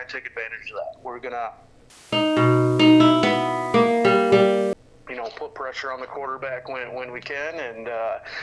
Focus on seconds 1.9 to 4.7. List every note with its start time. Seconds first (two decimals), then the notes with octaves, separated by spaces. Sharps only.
2.12 D#4
2.37 B2
2.79 D#4
3.00 E4
3.23 B3
3.74 A#3
4.05 G3
4.32 G3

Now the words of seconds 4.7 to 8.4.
you know, put pressure on the quarterback when, when we can and uh,